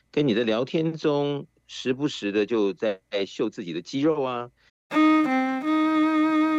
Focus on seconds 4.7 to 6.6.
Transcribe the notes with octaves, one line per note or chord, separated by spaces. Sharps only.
D#4
C4
D#4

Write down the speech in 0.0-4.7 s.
跟你的聊天中，时不时的就在秀自己的肌肉啊，